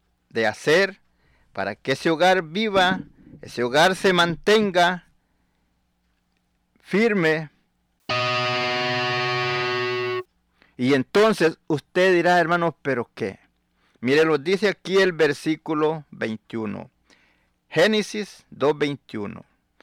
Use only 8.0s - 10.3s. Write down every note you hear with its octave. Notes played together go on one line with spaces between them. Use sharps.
F#4 D#5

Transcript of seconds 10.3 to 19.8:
Y entonces usted dirá, hermanos, pero ¿qué? Mire, lo dice aquí el versículo 21. Génesis 2.21.